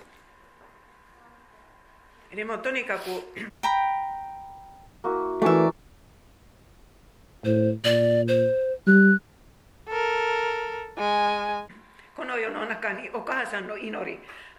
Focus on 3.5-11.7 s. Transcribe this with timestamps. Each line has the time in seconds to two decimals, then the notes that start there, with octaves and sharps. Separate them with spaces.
3.63 G5 A#5 B5
5.04 A#3 E4 F#4
5.42 E3 A3 A#3 C#4 F#4 D5 E5
7.45 A2 C5
7.85 A#2 D5
8.28 C5
8.87 G3 F#6
9.89 A4 A#4
10.98 G#3 G#5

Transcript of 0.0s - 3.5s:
でもとにかく